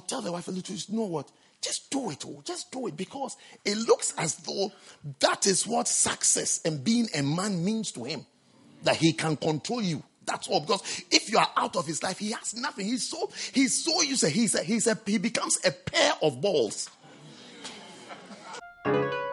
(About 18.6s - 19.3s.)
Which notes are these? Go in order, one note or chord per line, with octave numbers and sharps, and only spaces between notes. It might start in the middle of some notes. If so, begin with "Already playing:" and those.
Already playing: F5
F2 C#3 G#3 D4 G#4 C#5
B4
C#5
B4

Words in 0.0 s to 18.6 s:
tell the wife a little, you know what? Just do it, oh, just do it because it looks as though that is what success and being a man means to him. That he can control you. That's all. Because if you are out of his life, he has nothing. He's so he's so. To, he's a, he's a, he becomes a pair of balls.